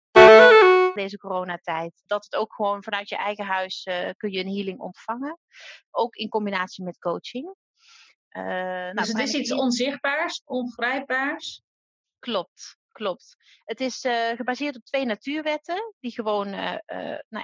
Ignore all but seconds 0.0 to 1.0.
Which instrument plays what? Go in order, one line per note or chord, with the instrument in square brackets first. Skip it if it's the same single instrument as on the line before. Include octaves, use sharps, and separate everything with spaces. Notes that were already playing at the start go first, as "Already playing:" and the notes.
[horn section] A3 [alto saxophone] F#4
[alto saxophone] A4
B4
A4
F#4